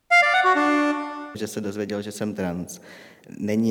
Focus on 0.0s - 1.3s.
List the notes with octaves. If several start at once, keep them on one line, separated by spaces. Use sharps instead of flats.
F5
D5
F#5
F#4
D4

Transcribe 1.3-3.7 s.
že se dozvěděl, že jsem trans. Není